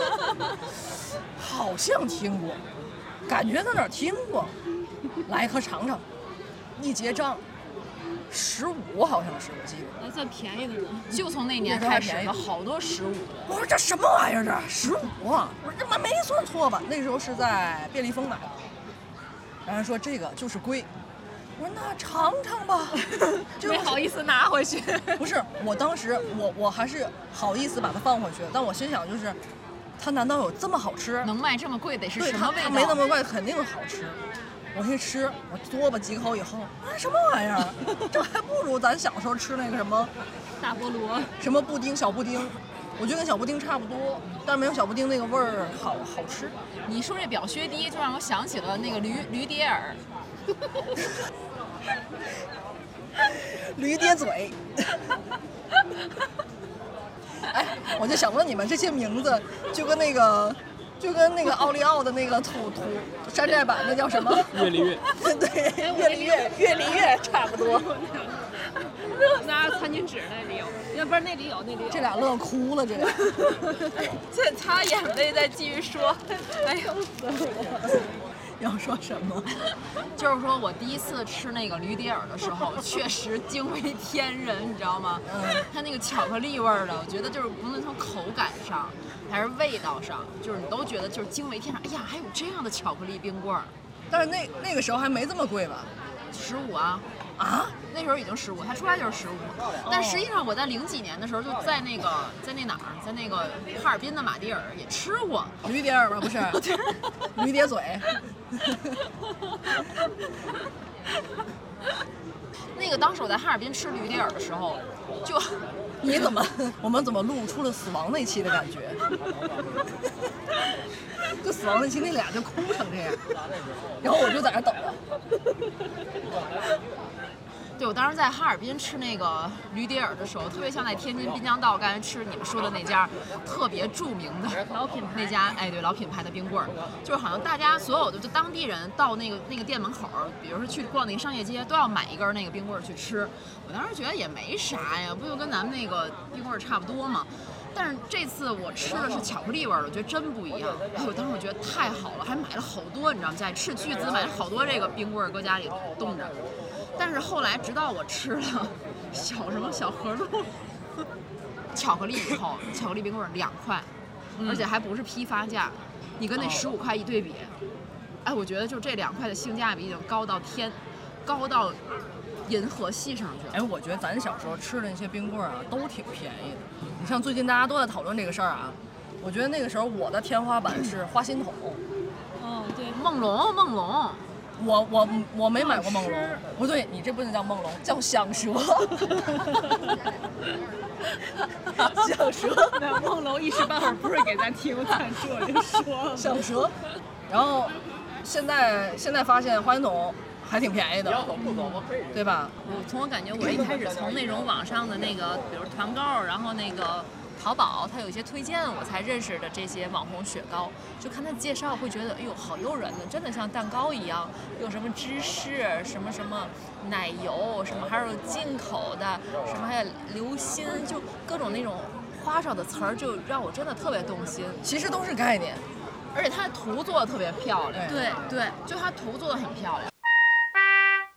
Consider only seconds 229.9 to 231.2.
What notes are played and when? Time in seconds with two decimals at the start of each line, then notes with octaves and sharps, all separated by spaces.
230.05 A#5
230.55 G4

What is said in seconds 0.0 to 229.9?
好像听过，感觉在哪儿听过，来一颗尝尝，一结账，十五好像是我记得。还算便宜的呢。就从那年开始了，好多十五的。我说这什么玩意儿这十五啊？我说这妈没算错吧？那时候是在便利蜂买的，然后说这个就是贵，我说那尝尝吧，就没好意思拿回去。不是，我当时我我还是好意思把它放回去，但我心想就是，它难道有这么好吃？能卖这么贵，得是什么味道？它没那么贵，肯定好吃。我一吃，我嘬吧几口以后，啊什么玩意儿？这还不如咱小时候吃那个什么大菠萝，什么布丁小布丁，我觉得跟小布丁差不多，但是没有小布丁那个味儿好好吃。你说这表薛低，就让我想起了那个驴驴蝶耳。驴爹嘴。哎，我就想问你们，这些名字就跟那个，就跟那个奥利奥的那个土土山寨版那叫什么？越离越。对，越离越越离越差不多。拿餐巾纸那里有，要不然那里有，那里有。这俩乐哭了，这俩。在擦眼泪，再继续说。哎呦，要说什么？就是说我第一次吃那个驴蹄儿的时候，确实惊为天人，你知道吗？嗯，它那个巧克力味儿的，我觉得就是无论从口感上还是味道上，就是你都觉得就是惊为天人。哎呀，还有这样的巧克力冰棍儿，但是那那个时候还没这么贵吧？十五啊，啊？那时候已经十五，他出来就是十五。但实际上我在零几年的时候就在那个在那哪儿，在那个哈尔滨的马迭尔也吃过。驴蝶耳吧？不是，驴迭嘴。那个当时我在哈尔滨吃驴蝶耳的时候，就你怎么，我们怎么录出了死亡那期的感觉？就死亡那期那俩就哭成这样，然后我就在那等着。对，我当时在哈尔滨吃那个驴蝶耳的时候，特别像在天津滨江道刚才吃你们说的那家特别著名的老品牌那家，哎，对，老品牌的冰棍儿，就是好像大家所有的就当地人到那个那个店门口，比如说去逛那个商业街，都要买一根那个冰棍儿去吃。我当时觉得也没啥呀，不就跟咱们那个冰棍儿差不多吗？但是这次我吃的是巧克力味儿的，我觉得真不一样。哎，我当时我觉得太好了，还买了好多，你知道吗？在斥巨资买了好多这个冰棍儿，搁家里冻着。但是后来，直到我吃了小什么小河路巧克力以后， 巧克力冰棍儿两块，而且还不是批发价，你跟那十五块一对比，哎，我觉得就这两块的性价比已经高到天，高到银河系上去了。哎，我觉得咱小时候吃的那些冰棍儿啊，都挺便宜的。你像最近大家都在讨论这个事儿啊，我觉得那个时候我的天花板是花心筒，哦，对，梦龙，梦龙，我我我没买过梦龙，不对，你这不能叫梦龙，叫响蛇。响蛇，那梦龙一时半会儿不是给咱提供赞助，我就说了。响蛇。然后现在现在发现花心筒还挺便宜的，对吧？我从我感觉，我一开始从那种网上的那个，比如团购，然后那个淘宝，它有一些推荐，我才认识的这些网红雪糕。就看它介绍，会觉得哎呦好诱人呢，真的像蛋糕一样，有什么芝士，什么什么奶油，什么还有进口的，什么还有流心，就各种那种花哨的词儿，就让我真的特别动心。其实都是概念。而且它的图做的特别漂亮，对对，就它图做的很漂亮。